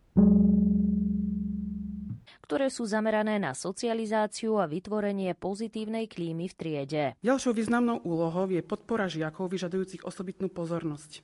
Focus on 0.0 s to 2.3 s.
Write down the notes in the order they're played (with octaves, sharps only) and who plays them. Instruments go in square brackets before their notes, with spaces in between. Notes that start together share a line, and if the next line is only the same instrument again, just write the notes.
[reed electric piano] D2 F#3 G#3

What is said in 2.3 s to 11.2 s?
ktoré sú zamerané na socializáciu a vytvorenie pozitívnej klímy v triede. Ďalšou významnou úlohou je podpora žiakov vyžadujúcich osobitnú pozornosť.